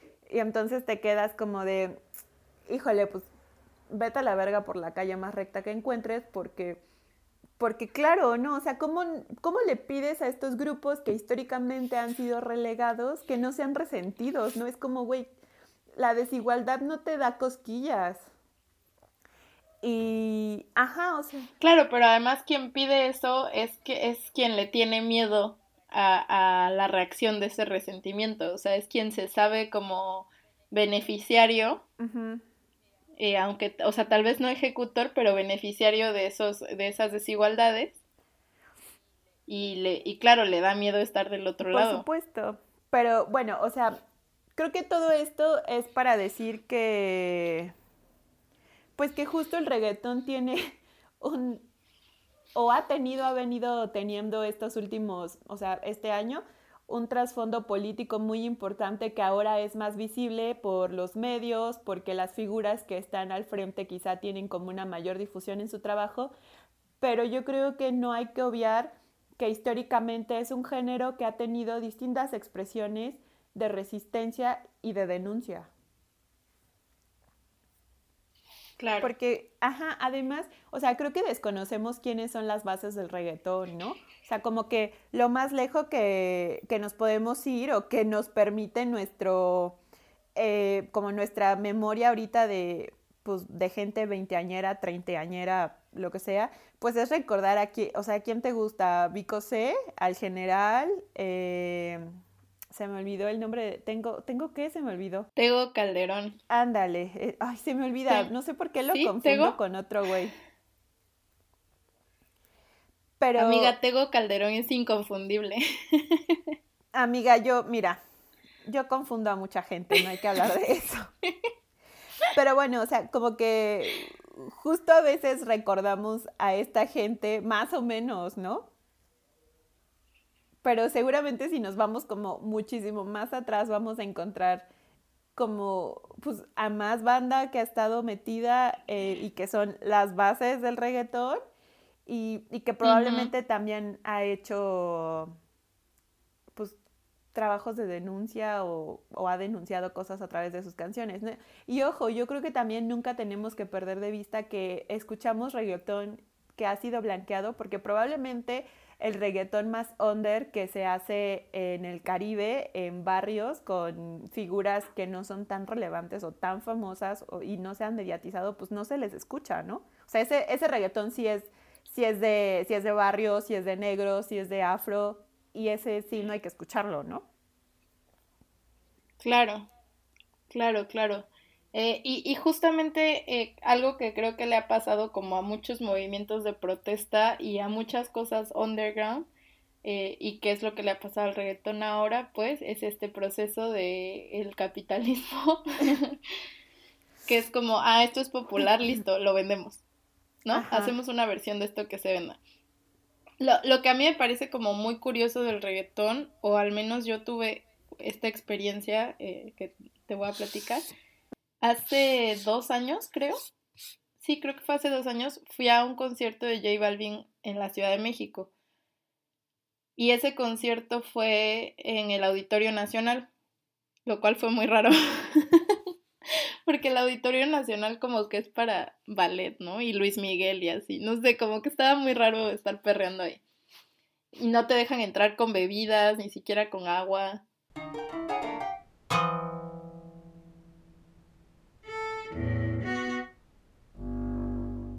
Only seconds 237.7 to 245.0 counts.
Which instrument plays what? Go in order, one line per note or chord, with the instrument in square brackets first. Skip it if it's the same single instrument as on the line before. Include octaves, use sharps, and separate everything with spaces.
[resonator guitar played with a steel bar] D#3 D#4
A#4 G5
G#2 E4
G#4 A4 C#5 F#5 G#5 A#5
E3 A3 A#3 D4 A#4
G4 F5 G5
[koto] E3 F3 D#5 F#5
[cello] A4
E2 A2
B3 F#4
[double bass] G1